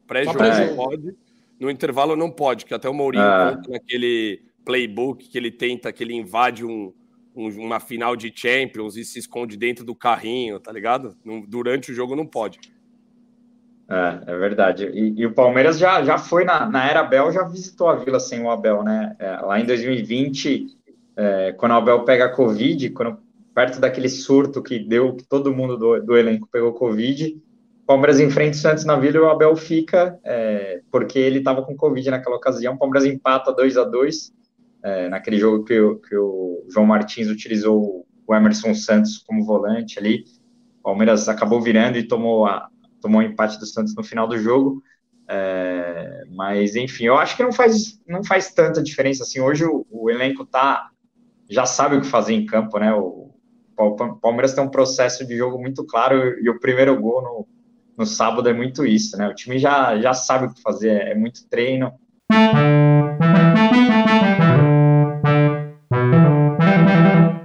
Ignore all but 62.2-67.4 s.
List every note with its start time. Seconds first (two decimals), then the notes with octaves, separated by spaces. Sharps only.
62.30 A3
62.53 D3
63.20 E3
63.33 G3
63.37 E3
63.54 A3
63.71 B3
63.89 A3
64.05 A3
64.21 G3
64.39 E3
64.50 B2
64.56 D3
65.24 D3
65.91 B2
66.12 E3
66.24 D3
66.59 E3
66.67 G3
66.76 E3
66.85 G3
66.95 E3
67.05 G3
67.14 E3